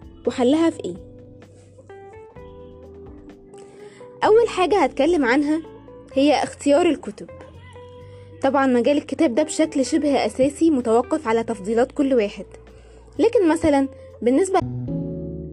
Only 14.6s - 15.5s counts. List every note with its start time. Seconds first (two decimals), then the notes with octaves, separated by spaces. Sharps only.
14.61 B2
14.88 D2 E3 C#4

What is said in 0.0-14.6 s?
وحلها في إيه. أول حاجة هتكلم عنها هي اختيار الكتب. طبعا مجال الكتاب ده بشكل شبه أساسي متوقف على تفضيلات كل واحد. لكن مثلا بالنسبة